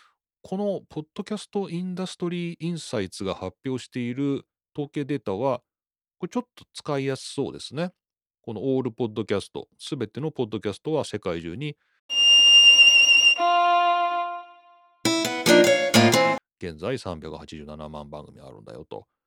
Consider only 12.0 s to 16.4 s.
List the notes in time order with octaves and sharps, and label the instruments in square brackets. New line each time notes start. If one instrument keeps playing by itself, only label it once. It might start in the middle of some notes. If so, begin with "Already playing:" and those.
[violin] F7
F4
[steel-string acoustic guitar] E4
B3
F3 A#3 D4 D#4
C#5 F5
A2 A#3 D#4 F4
E3 C4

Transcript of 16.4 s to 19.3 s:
現在387万番組あるんだよと。